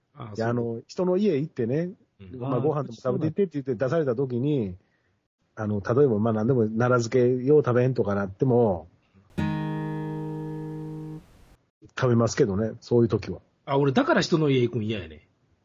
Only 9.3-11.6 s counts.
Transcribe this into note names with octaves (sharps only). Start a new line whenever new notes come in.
D#3 G#3